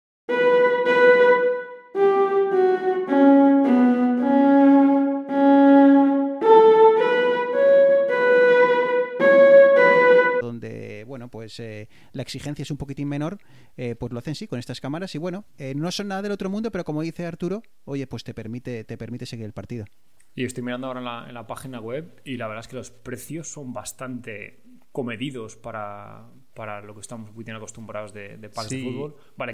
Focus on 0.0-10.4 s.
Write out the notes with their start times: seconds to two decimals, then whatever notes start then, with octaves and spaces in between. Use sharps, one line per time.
0.30 B4
0.86 B4
1.96 G4
2.53 F#4
3.08 C#4
3.65 B3
4.19 C#4
5.30 C#4
6.43 A4
6.98 B4
7.54 C#5
8.10 B4
9.20 C#5
9.77 B4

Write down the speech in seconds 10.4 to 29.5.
donde, bueno, pues la exigencia es un poquitín menor, pues lo hacen sí con estas cámaras y bueno, no son nada del otro mundo, pero como dice Arturo, oye, pues te permite, te permite seguir el partido. Y estoy mirando ahora en la, en la, página web y la verdad es que los precios son bastante comedidos para, para lo que estamos muy bien acostumbrados de, de packs de fútbol. Vale,